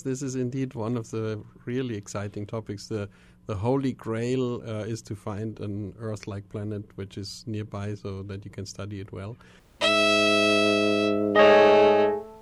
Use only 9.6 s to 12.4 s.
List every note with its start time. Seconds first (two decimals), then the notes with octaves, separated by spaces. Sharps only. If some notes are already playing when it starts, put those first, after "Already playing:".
9.81 G#2 E5
11.36 A3 G#4 C#5 D#5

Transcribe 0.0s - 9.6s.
This is indeed one of the really exciting topics. The the holy grail uh, is to find an Earth-like planet which is nearby, so that you can study it well.